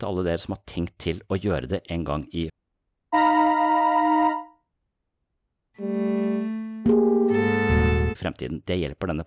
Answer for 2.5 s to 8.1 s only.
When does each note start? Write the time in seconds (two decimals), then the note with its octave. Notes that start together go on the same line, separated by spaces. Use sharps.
3.12 D#4 F5 A#5 B5
5.80 G3 A3
6.86 A#3 G4 G#4
7.30 G#2 A4
7.70 D#1 F#4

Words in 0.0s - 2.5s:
til alle dere som har tenkt til å gjøre det en gang i